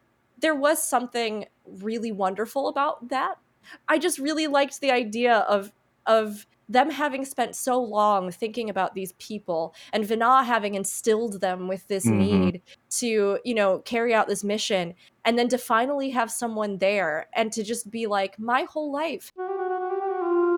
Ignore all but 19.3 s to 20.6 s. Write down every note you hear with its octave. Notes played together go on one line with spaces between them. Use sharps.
F#4
G4
F#4
F#4
F#4
G4
G4
F#4
F4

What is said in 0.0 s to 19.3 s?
there was something really wonderful about that. I just really liked the idea of of them having spent so long thinking about these people and Venat having instilled them with this Mhm. need to, you know, carry out this mission and then to finally have someone there and to just be like, my whole life